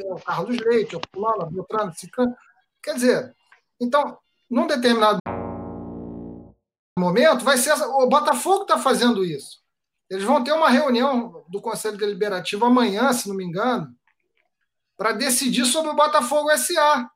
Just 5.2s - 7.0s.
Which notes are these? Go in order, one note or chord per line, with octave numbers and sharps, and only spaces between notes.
A#1 F#2 A#2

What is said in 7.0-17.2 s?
momento, vai ser. O Botafogo está fazendo isso. Eles vão ter uma reunião do Conselho Deliberativo amanhã, se não me engano, para decidir sobre o Botafogo SA.